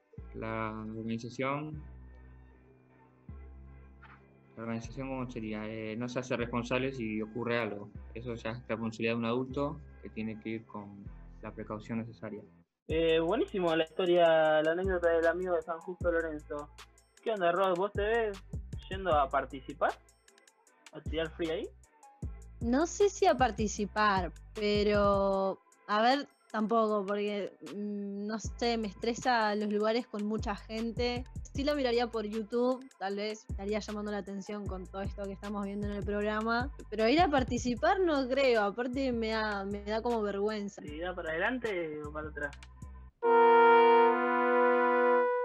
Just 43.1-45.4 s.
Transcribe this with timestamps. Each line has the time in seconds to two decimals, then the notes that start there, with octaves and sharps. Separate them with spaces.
43.24 B3 F4 A#4
44.23 B4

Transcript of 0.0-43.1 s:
la organización, la organización, ¿cómo sería? Eh, no se hace responsable si ocurre algo. Eso ya es responsabilidad de un adulto que tiene que ir con la precaución necesaria. Eh, buenísimo la historia, la anécdota del amigo de San Justo Lorenzo. ¿Qué onda, Rod? ¿Vos te ves yendo a participar? ¿A tirar free ahí? No sé si a participar, pero a ver, tampoco, porque mm, no sé, me estresa los lugares con mucha gente. Sí lo miraría por YouTube, tal vez estaría llamando la atención con todo esto que estamos viendo en el programa, pero ir a participar no creo, aparte me da, me da como vergüenza. ¿Te da para adelante o para atrás?